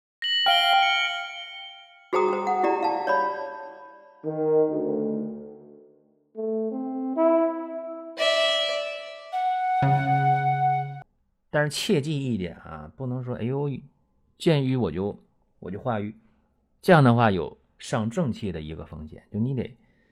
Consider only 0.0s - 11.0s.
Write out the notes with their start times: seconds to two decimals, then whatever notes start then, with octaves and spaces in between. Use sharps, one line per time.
0.22 A#6 F#7
0.46 F5 G5 F6 D7 G7
0.83 C#7
2.13 F#4 G#4 C5 G5 A#5 D#6
2.28 C5 G5
2.47 F#5
2.63 E4 G4 D5 A#5
2.83 F5 A5
3.07 C#5 D5 B5
4.24 D#3
4.70 D2
6.37 A3
6.72 C4
7.16 E4
8.18 D5 E5
9.32 F#5
9.82 C#3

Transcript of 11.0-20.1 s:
但是切记一点啊，不能说哎呦见瘀我就我就化瘀，这样的话有伤正气的一个风险。就你得